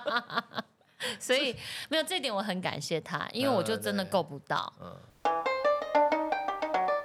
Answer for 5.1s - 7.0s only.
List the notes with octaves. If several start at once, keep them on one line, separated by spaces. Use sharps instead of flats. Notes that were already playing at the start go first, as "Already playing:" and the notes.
E3
C5
D5
D#5
D4
D#4
G5
G4
D#4
F#3
D5